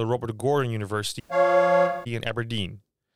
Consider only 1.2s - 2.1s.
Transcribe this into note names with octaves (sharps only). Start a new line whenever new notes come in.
F3 C#5 F5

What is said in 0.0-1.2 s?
de Robert Gordon University